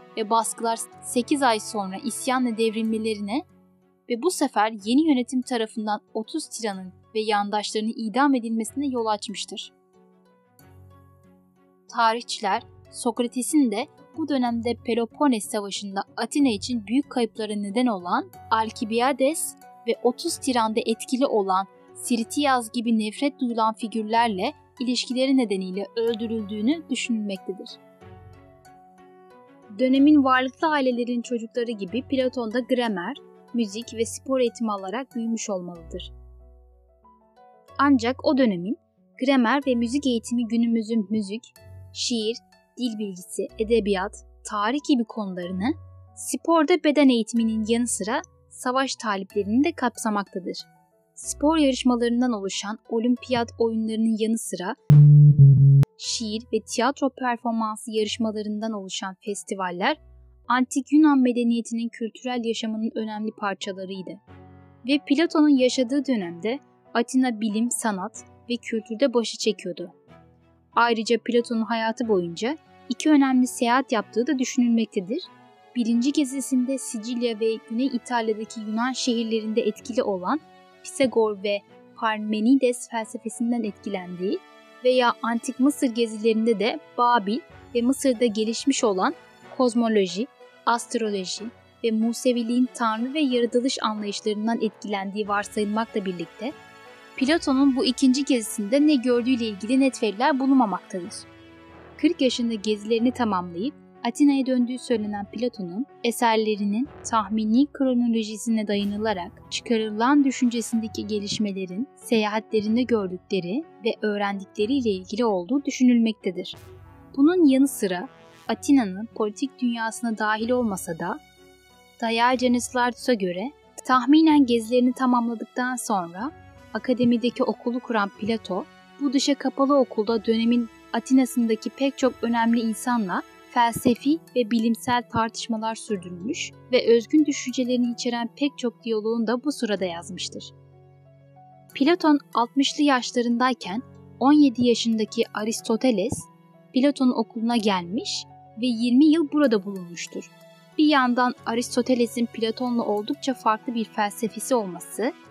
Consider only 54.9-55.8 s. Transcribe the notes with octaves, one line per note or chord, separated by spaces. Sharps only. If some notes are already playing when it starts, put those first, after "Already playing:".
Already playing: D3
C#3
C#3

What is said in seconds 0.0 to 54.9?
ve baskılar 8 ay sonra isyanla devrilmelerine ve bu sefer yeni yönetim tarafından 30 tiranın ve yandaşlarının idam edilmesine yol açmıştır. Tarihçiler Sokrates'in de bu dönemde Peloponnes Savaşı'nda Atina için büyük kayıplara neden olan Alkibiades ve 30 tiranda etkili olan Sirtiyaz gibi nefret duyulan figürlerle ilişkileri nedeniyle öldürüldüğünü düşünülmektedir. Dönemin varlıklı ailelerin çocukları gibi Platon da gramer, müzik ve spor eğitimi alarak büyümüş olmalıdır. Ancak o dönemin gramer ve müzik eğitimi günümüzün müzik, şiir, dil bilgisi, edebiyat, tarih gibi konularını sporda beden eğitiminin yanı sıra savaş taliplerini de kapsamaktadır. Spor yarışmalarından oluşan olimpiyat oyunlarının yanı sıra